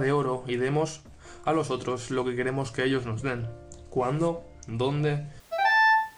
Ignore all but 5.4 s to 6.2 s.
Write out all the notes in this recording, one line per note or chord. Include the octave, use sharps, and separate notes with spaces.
E5
G5
A5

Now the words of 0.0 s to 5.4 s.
de oro y demos a los otros lo que queremos que ellos nos den. ¿Cuándo? ¿Dónde?